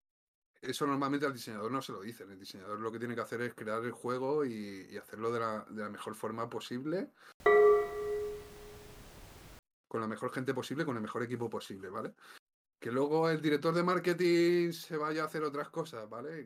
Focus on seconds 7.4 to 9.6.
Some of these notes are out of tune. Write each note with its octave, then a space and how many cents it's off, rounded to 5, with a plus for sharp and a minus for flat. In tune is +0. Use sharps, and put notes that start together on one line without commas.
G#4 +5 F5 +0